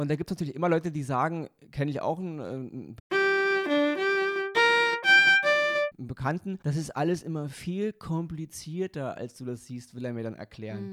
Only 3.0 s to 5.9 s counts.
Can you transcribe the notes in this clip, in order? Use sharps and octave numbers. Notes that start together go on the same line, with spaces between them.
G4
D4
G4
A#4
G5
D5